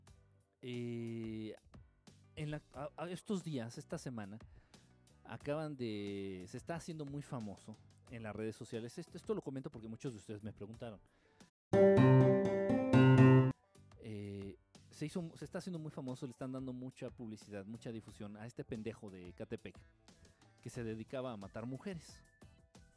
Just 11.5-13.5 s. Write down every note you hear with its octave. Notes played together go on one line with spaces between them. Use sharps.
G3
C3
G3
G3
C4
C3
C3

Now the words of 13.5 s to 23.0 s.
Eh, se, hizo, se está haciendo muy famoso, le están dando mucha publicidad, mucha difusión a este pendejo de Catepec que se dedicaba a matar mujeres.